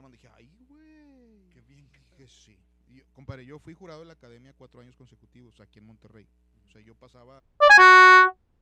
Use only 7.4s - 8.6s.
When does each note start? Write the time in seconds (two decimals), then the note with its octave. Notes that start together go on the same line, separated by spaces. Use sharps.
7.61 D5
7.70 G#5
7.79 F#4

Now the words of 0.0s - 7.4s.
mandé dije, "Ay, güey." Qué bien. Dije, sí. Y yo- compadre, yo fui jurado de la academia cuatro años consecutivos aquí en Monterrey. O sea, yo pasaba